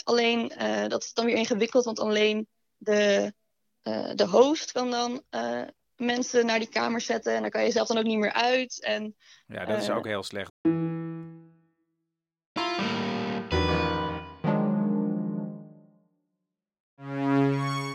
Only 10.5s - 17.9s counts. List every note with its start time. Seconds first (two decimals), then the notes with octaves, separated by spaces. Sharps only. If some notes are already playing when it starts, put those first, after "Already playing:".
10.65 E3
12.57 E4 F4 A#5 C6
12.78 A2 G3 A#3
13.52 E2 D#3 F#3 D4 B4
13.68 A1 D#3 F3
14.44 D#3 F3 F#3 G#3 D4
16.98 C#3
17.49 C#6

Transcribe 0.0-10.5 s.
Alleen uh, dat is dan weer ingewikkeld, want alleen de, uh, de host kan dan uh, mensen naar die kamers zetten. En daar kan je zelf dan ook niet meer uit. En, ja, dat is ook heel slecht.